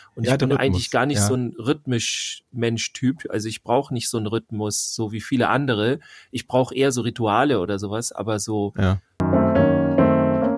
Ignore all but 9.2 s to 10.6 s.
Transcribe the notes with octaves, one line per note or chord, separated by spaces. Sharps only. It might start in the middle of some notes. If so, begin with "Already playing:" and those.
Already playing: F#2 D#3
A3 C4
F#2 D#3 A#3 C#4
F#2 D#3 A3 C4
A#3 C#4